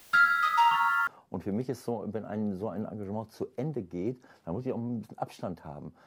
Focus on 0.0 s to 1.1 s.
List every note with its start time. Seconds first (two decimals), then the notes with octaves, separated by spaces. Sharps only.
0.13 E6 F6 G#6 B6
0.43 D#6
0.57 A#5
0.71 C#6 F6 A6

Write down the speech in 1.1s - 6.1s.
Und für mich ist so, wenn ein, so ein Engagement zu Ende geht, dann muss ich auch ein bisschen Abstand haben.